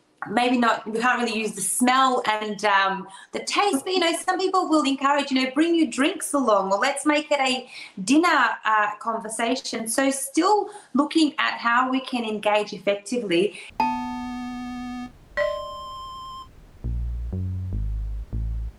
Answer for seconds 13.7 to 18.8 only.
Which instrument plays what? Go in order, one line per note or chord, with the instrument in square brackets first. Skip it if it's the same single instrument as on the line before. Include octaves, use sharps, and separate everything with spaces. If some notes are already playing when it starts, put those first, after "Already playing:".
[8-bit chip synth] B3 [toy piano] A5
[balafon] D5 D#5 [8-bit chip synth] C6
[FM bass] A#1
F#2
G#1
A1